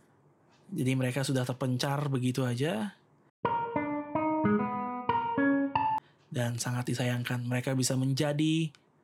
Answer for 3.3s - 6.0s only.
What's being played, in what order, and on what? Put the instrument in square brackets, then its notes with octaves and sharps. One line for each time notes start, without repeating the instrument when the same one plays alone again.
[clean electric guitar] A#4
D4
D#4
G#3
B3
A#4
C#4
A5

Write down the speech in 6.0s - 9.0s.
dan sangat disayangkan mereka bisa menjadi